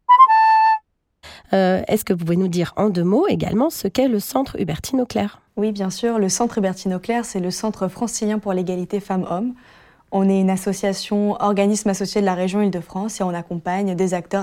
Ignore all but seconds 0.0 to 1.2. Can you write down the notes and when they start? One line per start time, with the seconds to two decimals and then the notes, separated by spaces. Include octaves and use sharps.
0.09 B5
0.18 C6
0.28 A5